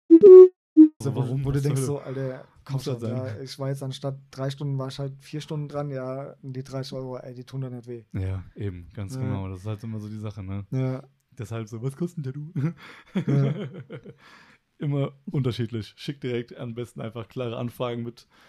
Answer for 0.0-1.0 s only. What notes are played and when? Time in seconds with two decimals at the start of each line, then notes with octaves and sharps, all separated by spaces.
0.10 E4
0.22 G#4
0.27 F#4
0.77 D#4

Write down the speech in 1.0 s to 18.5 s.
Du, wo, wo du denkst so, Alter, komm schon, ja, ich war jetzt anstatt drei Stunden, war ich halt vier Stunden dran, ja, die 30 Euro, ey, die tun da nicht weh. Ja, eben, ganz Ja. genau. Das ist halt immer so die Sache, ne? Ja, Deshalb so, was kostet der du? ja, immer unterschiedlich. Schick direkt am besten einfach klare Anfragen mit